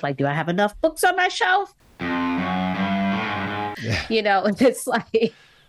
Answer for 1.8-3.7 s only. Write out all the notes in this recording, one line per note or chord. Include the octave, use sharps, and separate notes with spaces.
F2
F#2
G2
A2
G#2
G2
G#2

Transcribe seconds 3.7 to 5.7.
Yeah. You know, it's like